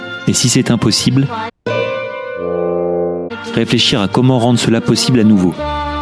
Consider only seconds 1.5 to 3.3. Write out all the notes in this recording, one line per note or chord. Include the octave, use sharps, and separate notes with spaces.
B4 C5 D5
F2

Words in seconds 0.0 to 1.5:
Et si c'est impossible,